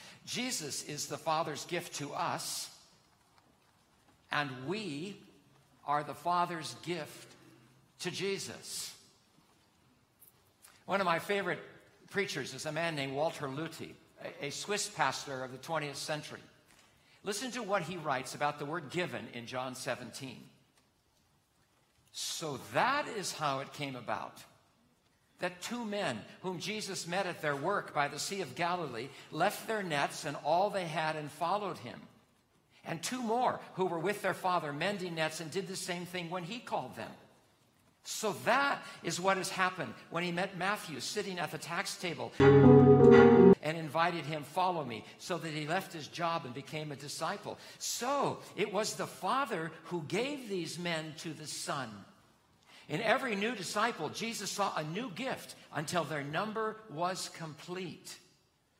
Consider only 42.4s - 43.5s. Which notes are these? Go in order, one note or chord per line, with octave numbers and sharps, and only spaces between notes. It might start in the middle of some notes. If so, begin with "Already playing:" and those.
Already playing: G2 C#3 G#4
B3
A#3 G4
F#3 G4